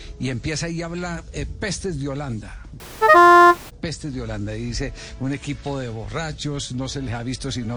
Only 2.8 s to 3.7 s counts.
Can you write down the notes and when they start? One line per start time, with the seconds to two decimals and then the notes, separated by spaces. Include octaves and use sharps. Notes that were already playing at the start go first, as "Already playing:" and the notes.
3.02 A4
3.08 D#5
3.15 F4